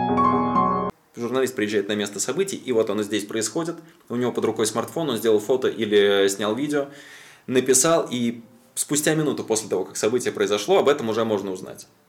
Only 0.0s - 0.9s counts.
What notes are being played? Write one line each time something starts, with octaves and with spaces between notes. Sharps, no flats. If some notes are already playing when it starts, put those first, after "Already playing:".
Already playing: B2 F#3 G#5
E2
C#6
C6
E2
F#3 C6